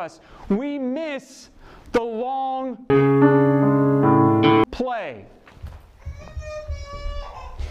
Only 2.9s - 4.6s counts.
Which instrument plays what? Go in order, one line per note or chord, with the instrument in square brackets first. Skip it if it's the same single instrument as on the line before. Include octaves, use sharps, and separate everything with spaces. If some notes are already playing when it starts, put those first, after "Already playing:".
Already playing: [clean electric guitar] C#3 [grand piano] G#4
[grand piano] D4
G#3
A2
[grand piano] A2 [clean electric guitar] D3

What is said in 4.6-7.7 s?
play.